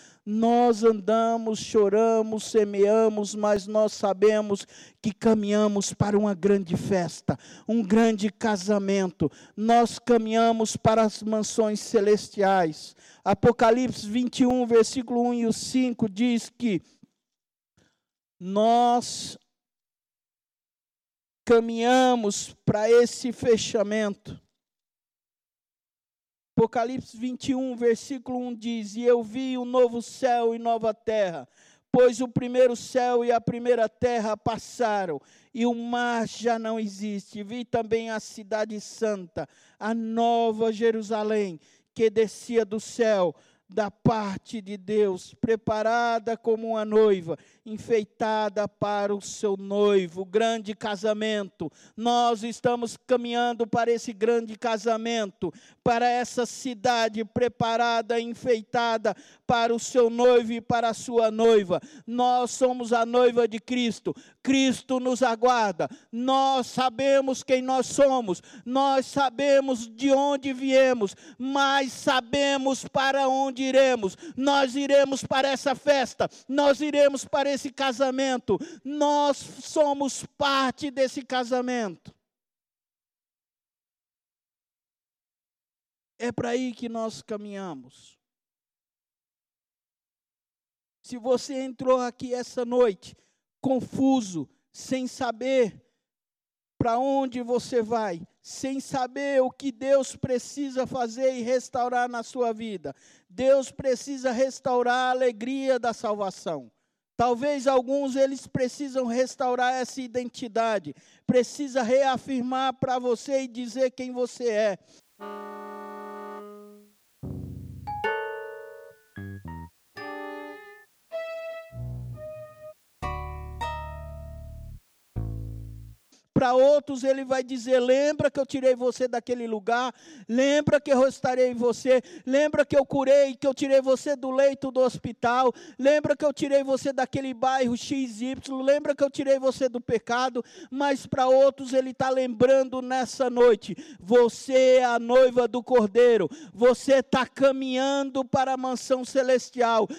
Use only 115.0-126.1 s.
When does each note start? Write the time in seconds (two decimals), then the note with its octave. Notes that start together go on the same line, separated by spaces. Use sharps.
115.21 G#3 D4 F#4
117.23 C#2 F#2 B2
117.87 G#5
118.04 A4 A#4 C#5 D#5 F#6 A6 F7
119.16 G2 G#6
119.45 E2 A#5
119.97 D4 G4 G#4 A6
121.14 E5
121.72 B1
122.16 D#5
123.02 D1 F#4 D5 B5
123.61 D#5 E5 A#5
125.16 A1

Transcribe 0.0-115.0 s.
Nós andamos, choramos, semeamos, mas nós sabemos que caminhamos para uma grande festa, um grande casamento. Nós caminhamos para as mansões celestiais. Apocalipse 21, versículo 1 e 5 diz que nós caminhamos para esse fechamento. Apocalipse 21, versículo 1 diz: E eu vi um novo céu e nova terra, pois o primeiro céu e a primeira terra passaram, e o mar já não existe. Vi também a cidade santa, a nova Jerusalém, que descia do céu da parte de Deus, preparada como uma noiva, enfeitada para o seu noivo, grande casamento. Nós estamos caminhando para esse grande casamento, para essa cidade preparada, enfeitada para o seu noivo e para a sua noiva. Nós somos a noiva de Cristo. Cristo nos aguarda. Nós sabemos quem nós somos. Nós sabemos de onde viemos, mas sabemos para onde iremos? Nós iremos para essa festa, nós iremos para esse casamento, nós somos parte desse casamento. É para aí que nós caminhamos. Se você entrou aqui essa noite confuso, sem saber para onde você vai, sem saber o que Deus precisa fazer e restaurar na sua vida. Deus precisa restaurar a alegria da salvação. Talvez alguns eles precisam restaurar essa identidade, precisa reafirmar para você e dizer quem você é.